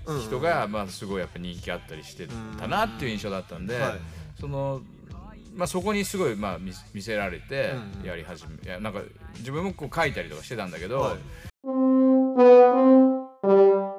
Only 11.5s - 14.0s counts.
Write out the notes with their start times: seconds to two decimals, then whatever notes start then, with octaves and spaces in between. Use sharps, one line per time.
11.65 C4
12.37 B3
12.72 C4
13.44 G3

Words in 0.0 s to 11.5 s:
人が、まあ、すごいやっぱ人気あったりしてたなっていう印象だったんで、はい。そのまあ、そこにすごい、まあ、見見せられてやり始め、いやなんか自分もこう書いたりとかしてたんだけど、はい。